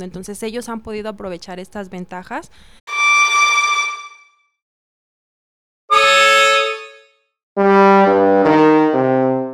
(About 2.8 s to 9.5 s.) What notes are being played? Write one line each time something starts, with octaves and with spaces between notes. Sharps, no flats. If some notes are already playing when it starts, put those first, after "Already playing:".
D6
A4 C#5 D#6
G3
G2
D#3
C3